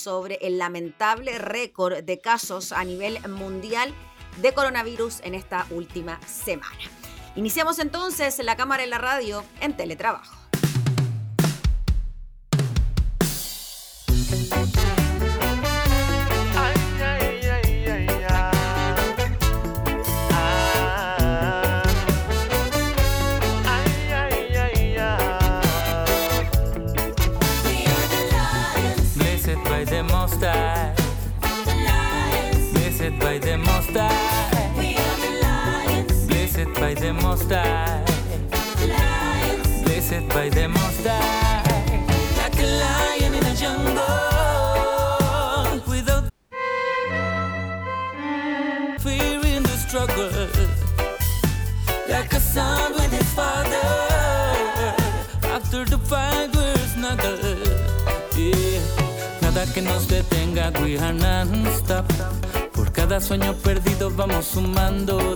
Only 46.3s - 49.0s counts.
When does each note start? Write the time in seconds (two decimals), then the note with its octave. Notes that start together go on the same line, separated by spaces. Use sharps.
46.55 B4 C5
47.09 F#2 E5
47.82 C5
48.17 C#4 D4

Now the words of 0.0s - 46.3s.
sobre el lamentable récord de casos a nivel mundial de coronavirus en esta última semana. Iniciamos entonces la cámara en la radio en teletrabajo. By the Most High. Blessed by the Most High. Like a lion in a jungle, without